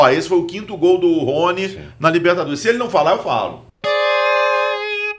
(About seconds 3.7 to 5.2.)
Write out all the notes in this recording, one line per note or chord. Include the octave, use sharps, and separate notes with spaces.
G#4 C5 D5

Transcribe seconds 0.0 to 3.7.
oh, esse foi o quinto gol do Rony Sim. na Libertadores. Se ele não falar, eu falo.